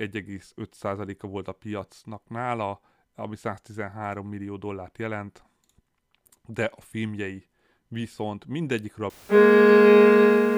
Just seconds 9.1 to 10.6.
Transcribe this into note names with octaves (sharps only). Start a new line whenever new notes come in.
G#3 A#3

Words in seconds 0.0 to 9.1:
1,5%-a volt a piacnak nála, ami 113 millió dollárt jelent, de a filmjei viszont mindegyikről